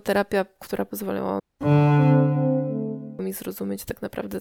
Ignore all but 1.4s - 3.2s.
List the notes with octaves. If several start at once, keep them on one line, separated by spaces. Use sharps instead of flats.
D3 D4
C4
C4
A3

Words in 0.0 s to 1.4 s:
terapia, która pozwalała